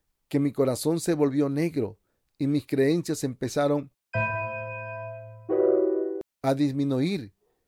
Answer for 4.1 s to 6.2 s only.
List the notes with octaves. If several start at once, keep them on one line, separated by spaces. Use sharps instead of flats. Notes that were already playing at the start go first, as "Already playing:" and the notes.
A2 C5 E5 B5 G6 D#7
E4 F#4 G4 B4 C#5 D#5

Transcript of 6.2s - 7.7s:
a disminuir.